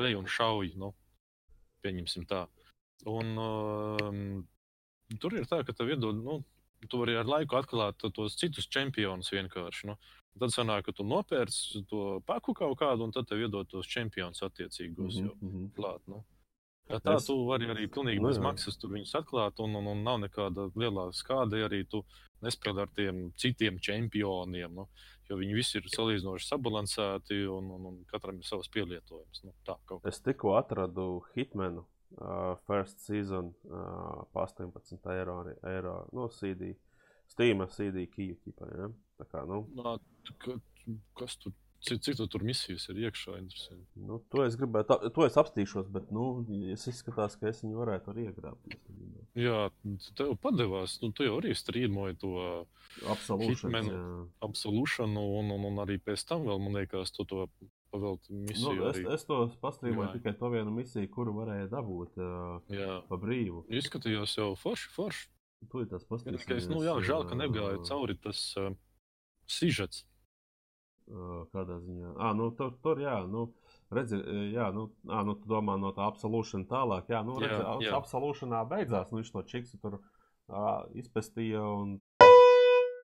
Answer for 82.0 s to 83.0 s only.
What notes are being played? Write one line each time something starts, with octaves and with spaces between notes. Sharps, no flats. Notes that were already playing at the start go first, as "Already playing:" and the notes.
B4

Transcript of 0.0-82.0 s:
ej un šauj, nu, pieņemsim tā. Un um, tur ir tā, ka tev iedod, nu, tu vari ar laiku atklāt tos citus čempionus vienkārši. Nu. Tad sanāk, ka tu nopērci to paku kaut kādu, un tad tev iedod tos čempionus attiecīgos Mhm, jau mhm. klāt. Nu. Ja tā Es- tu vari arī pilnīgi Nu, bez maksas tur viņus atklāt, un, un, un nav nekāda lielāka skāde, arī tu nespēlē ar tiem citiem čempioniem. Nu, jo viņi visi ir salīdzinoši sabalansēti, un, un, un katram ir savs pielietojums. Nu, tā kaut kā. Es tikko atradu Hitmanu uh, first season uh, pa 18 eiro, eiro no CD. Steam CD kiju ķipa, ja? Tā kā, nu, Nā, ka, kas tur, cik, cik tu tur misijas ir iekšā? nu, to es gribētu, to es apstīšos, bet, nu, es izskatās, ka es viņu varētu arī iegrābt. Jā, tev padevās, nu, tu jau arī strīmoji to jā. absolūšanu, un, un, un arī pēc tam vēl, man liekas, tu to pavelti Nu, misiju. es, arī. es to pastrīmoju Jā. tikai to vienu misiju, kuru varēja dabūt uh, Jā, pa brīvu. izskatījās jau forši, forši. Tu tas pastrīmoji. Tikai es, nu, jā, žēl, ka negāja cauri tas uh, sižets. Kādā ziņā. Ah, nu, tur, tur jā, nu, redzi, jā, nu, ah, nu, tu domā no tā absolūšana tālāk. Jā, nu, redzi, Jā, jā. absolūšanā beidzās, nu, viņš to čiksu tur uh, izpestīja un